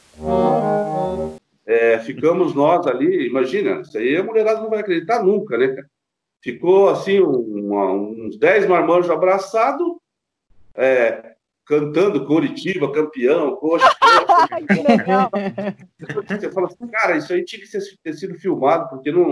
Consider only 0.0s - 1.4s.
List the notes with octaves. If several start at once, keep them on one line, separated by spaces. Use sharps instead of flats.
D#2
F#3 A#3
D#3
B3
A#3
D#3 G#3
D#3
F#3
D#2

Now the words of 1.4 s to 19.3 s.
É, ficamos nós ali, imagina, isso aí a mulherada não vai acreditar nunca, né? Ficou assim, uma, uns 10 marmanjos abraçados, é, cantando Curitiba, campeão, coxa. Assim, cara, isso aí tinha que ter sido filmado, porque não.